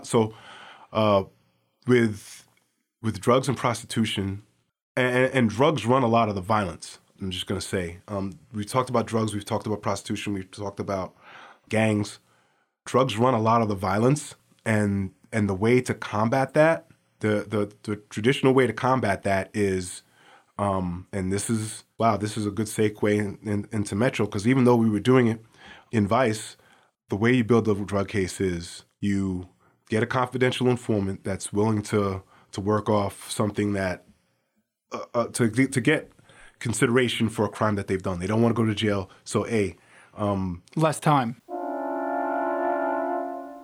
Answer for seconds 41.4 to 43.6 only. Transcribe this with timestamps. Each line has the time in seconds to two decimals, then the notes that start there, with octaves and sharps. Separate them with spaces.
41.50 C#4 D4 E4 F4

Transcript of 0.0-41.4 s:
So uh, with with drugs and prostitution, and, and drugs run a lot of the violence. I'm just gonna say um, we talked about drugs, we've talked about prostitution, we've talked about gangs. Drugs run a lot of the violence, and and the way to combat that, the the, the traditional way to combat that is um, and this is wow, this is a good segue in, in, into Metro because even though we were doing it in Vice, the way you build a drug case is you get a confidential informant that's willing to to work off something that uh, uh, to to get consideration for a crime that they've done. They don't want to go to jail, so a um, Less time.